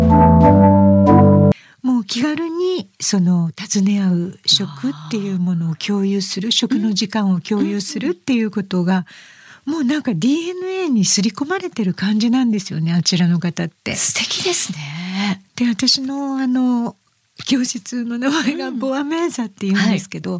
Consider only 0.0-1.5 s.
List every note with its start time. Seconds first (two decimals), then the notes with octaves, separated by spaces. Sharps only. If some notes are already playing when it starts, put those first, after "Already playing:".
Already playing: E2 E3 A3
0.11 D4
0.43 G2 G3 D4
1.08 G2 D3 G3 B3 E4